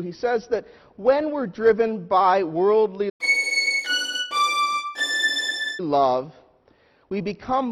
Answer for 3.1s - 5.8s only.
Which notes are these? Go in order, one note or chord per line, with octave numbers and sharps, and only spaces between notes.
C#7
F#6
D6
A6